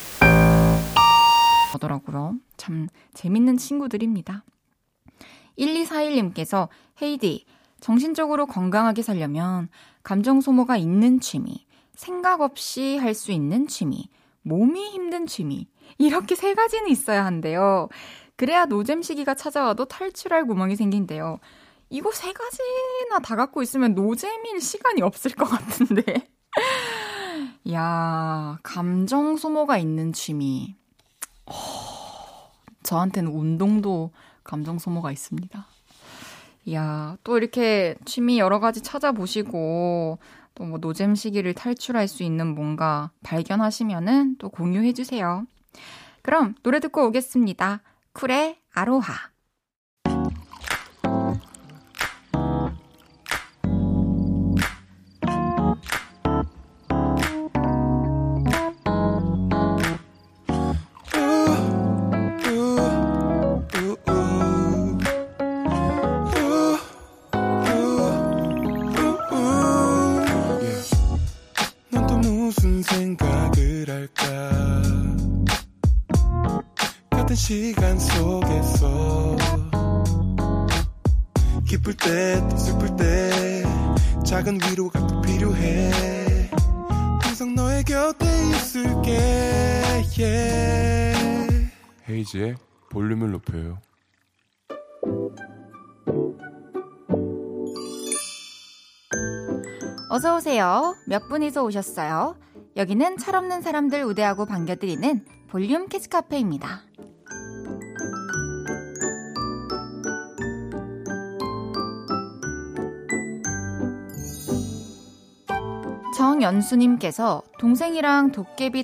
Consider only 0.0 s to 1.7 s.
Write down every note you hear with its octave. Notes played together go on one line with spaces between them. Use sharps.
A1 G6 D7
A#5 D6